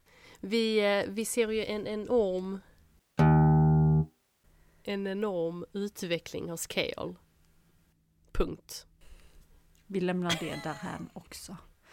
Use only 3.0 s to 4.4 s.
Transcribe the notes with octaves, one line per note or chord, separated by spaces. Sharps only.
D#2